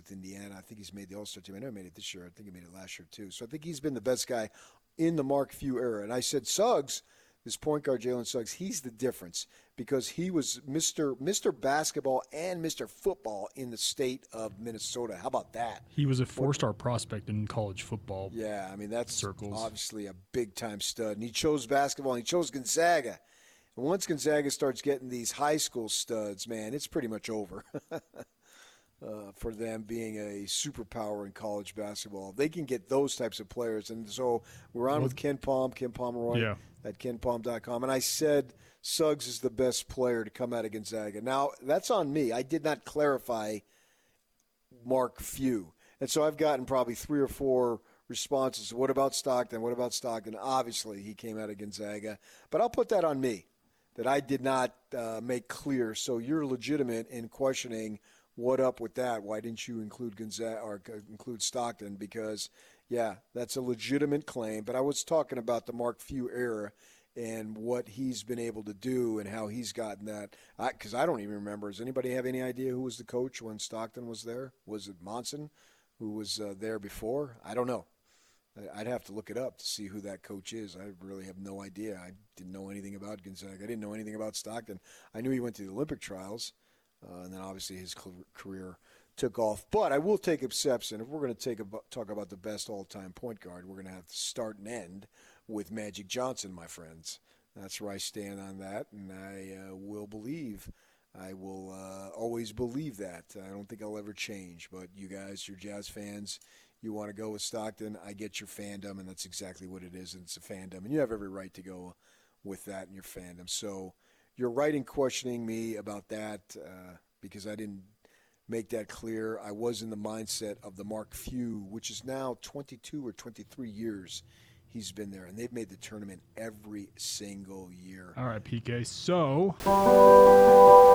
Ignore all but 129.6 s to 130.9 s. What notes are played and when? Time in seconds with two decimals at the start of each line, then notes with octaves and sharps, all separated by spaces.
129.66 G3
129.86 B3
130.07 G4
130.27 G4
130.47 B3
130.67 G3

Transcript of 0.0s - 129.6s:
with Indiana. I think he's made the All Star team. I never made it this year. I think he made it last year too. So I think he's been the best guy in the Mark Few era. And I said Suggs this point guard Jalen Suggs, he's the difference because he was Mr. Mr. Basketball and Mr. Football in the state of Minnesota. How about that? He was a four-star prospect in college football. Yeah, I mean that's circles. obviously a big-time stud, and he chose basketball. and He chose Gonzaga. And once Gonzaga starts getting these high school studs, man, it's pretty much over. uh, for them being a superpower in college basketball. They can get those types of players. And so we're on with Ken Palm, Ken Pomeroy yeah. at kenpom.com. And I said Suggs is the best player to come out of Gonzaga. Now, that's on me. I did not clarify Mark Few. And so I've gotten probably three or four responses. What about Stockton? What about Stockton? Obviously, he came out of Gonzaga. But I'll put that on me that I did not uh, make clear. So you're legitimate in questioning– what up with that? Why didn't you include Gonzaga or include Stockton? Because yeah, that's a legitimate claim. But I was talking about the Mark Few era and what he's been able to do and how he's gotten that. Because I, I, don't even remember. Does anybody have any idea who was the coach when Stockton was there? Was it Monson, who was uh, there before? I don't know. I'd have to look it up to see who that coach is. I really have no idea. I didn't know anything about Gonzaga. I didn't know anything about Stockton. I knew he went to the Olympic trials uh, and then obviously his career took off. But I will take exception. If we're going to take a, talk about the best all time point guard, we're going to have to start and end with Magic Johnson, my friends. That's where I stand on that, and I uh, will believe. I will uh, always believe that. I don't think I'll ever change. But you guys, you're Jazz fans. You want to go with Stockton. I get your fandom, and that's exactly what it is. And it's a fandom, and you have every right to go with that in your fandom. So you're right in questioning me about that uh, because I didn't make that clear. I was in the mindset of the Mark Few, which is now 22 or 23 years he's been there, and they've made the tournament every single year. All right, PK. So